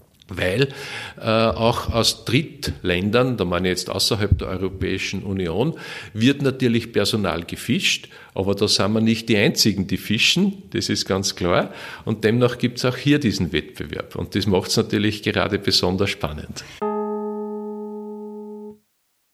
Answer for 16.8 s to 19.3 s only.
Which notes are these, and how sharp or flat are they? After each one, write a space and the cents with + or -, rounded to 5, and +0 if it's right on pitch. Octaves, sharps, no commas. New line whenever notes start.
G#3 +40 G#4 +10 A5 +0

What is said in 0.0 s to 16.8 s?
weil äh, auch aus Drittländern, da meine ich jetzt außerhalb der Europäischen Union, wird natürlich Personal gefischt, aber da sind wir nicht die Einzigen, die fischen, das ist ganz klar. Und demnach gibt es auch hier diesen Wettbewerb. Und das macht es natürlich gerade besonders spannend.